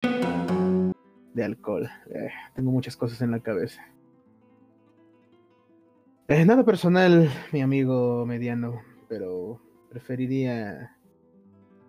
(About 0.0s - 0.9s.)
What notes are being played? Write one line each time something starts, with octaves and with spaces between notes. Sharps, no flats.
B3
F2
F#2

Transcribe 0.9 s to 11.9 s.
de alcohol. Eh, tengo muchas cosas en la cabeza. Eh, nada personal, mi amigo mediano, pero preferiría